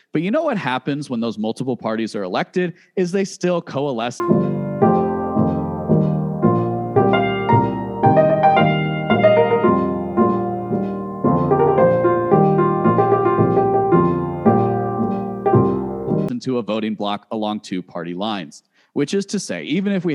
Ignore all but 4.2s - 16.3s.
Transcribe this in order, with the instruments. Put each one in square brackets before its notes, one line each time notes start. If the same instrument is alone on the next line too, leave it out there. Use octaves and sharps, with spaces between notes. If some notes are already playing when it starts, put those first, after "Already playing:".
Already playing: [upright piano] F4
G1 G2 F3
F1 F2 F3 G4
F1 F2 D#3
D#2 D#3 G3
A#1 A#2 F3 F4
C2 A#2 G3 G4
F5
C2 A#2 G3 A#5
C2 C3 D#3 G3 G5
D#5
D#5
G5
D#2 D#3 G3 F5
A#1 A#2 G3 F5
D#5
A#4
A#4
F2 C3 G3 F4
A#1 A#2 G3 F4
D#2 D#3 G3
G1 F2 F3 F4
G4
A#4
G4
A#1 A#2 F3 C5
F4
D#2 D#3 G3 G4
F4
A#1 A#2 F3 F4
G4
G4
F4
C2 A#2 F3 G4
G4
G4
G1 F2 F3 F4
A#1 A#2 G3 G4
A#1 A#2 G3
G4
C2 C3 G3 F4
C3 D#3 G3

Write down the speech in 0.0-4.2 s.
But you know what happens when those multiple parties are elected is they still coalesce